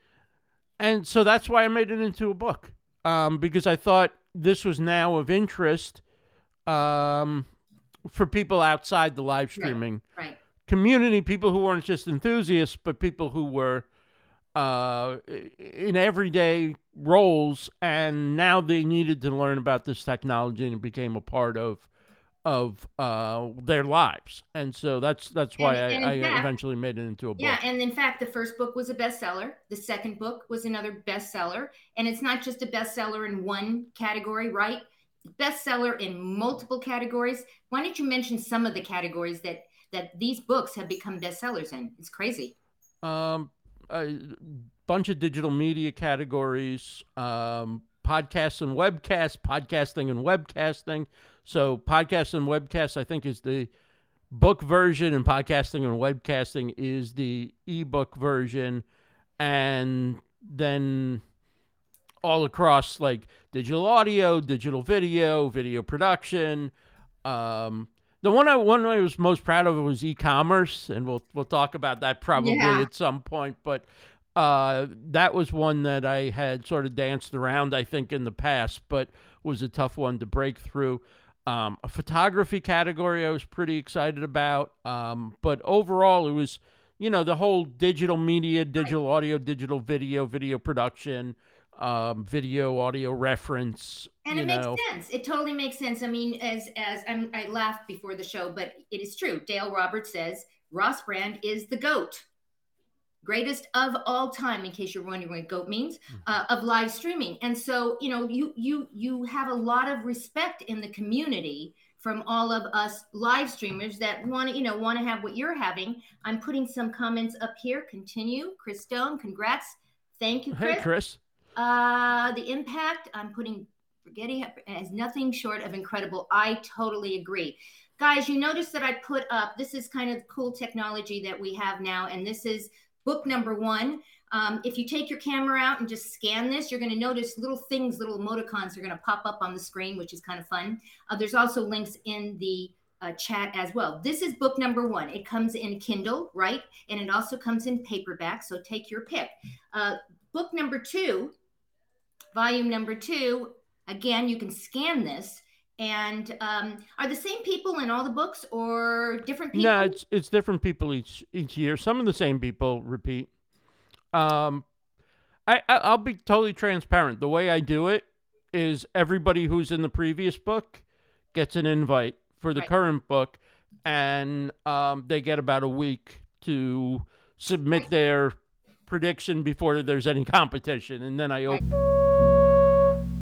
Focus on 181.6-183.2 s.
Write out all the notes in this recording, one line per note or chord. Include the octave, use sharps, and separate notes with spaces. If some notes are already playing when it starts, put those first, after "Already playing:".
Already playing: C2 C3 F3 A#3
C#5
C2 C3 F3 A#3